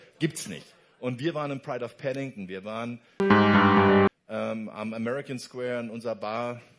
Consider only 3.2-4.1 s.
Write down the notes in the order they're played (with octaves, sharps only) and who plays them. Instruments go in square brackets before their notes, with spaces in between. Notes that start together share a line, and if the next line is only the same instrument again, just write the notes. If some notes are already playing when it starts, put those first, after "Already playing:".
Already playing: [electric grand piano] G3 G4
G#2 G#3
G2 G3
G2 G3
G3